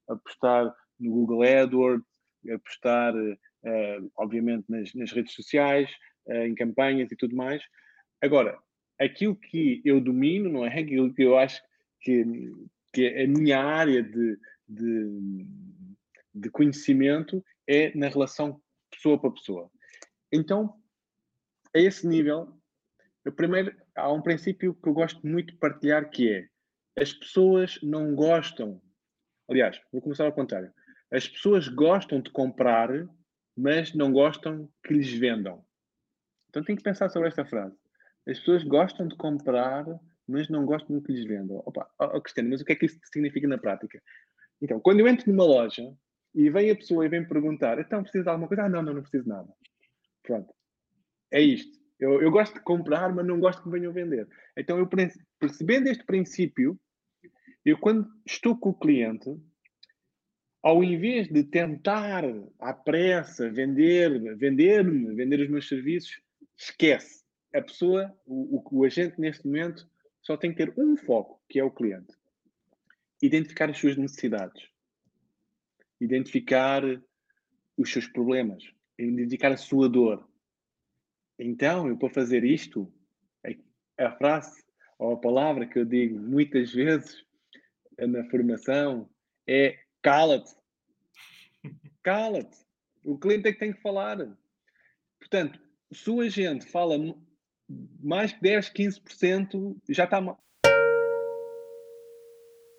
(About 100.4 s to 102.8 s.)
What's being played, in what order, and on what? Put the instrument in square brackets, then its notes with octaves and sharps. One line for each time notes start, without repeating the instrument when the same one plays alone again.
[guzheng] A#4 [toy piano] C#5